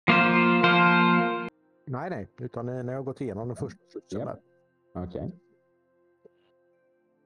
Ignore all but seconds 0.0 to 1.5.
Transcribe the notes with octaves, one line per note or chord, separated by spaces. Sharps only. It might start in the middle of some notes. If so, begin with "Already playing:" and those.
F3 A#3 F4 C5
F3 A#3 F4 C5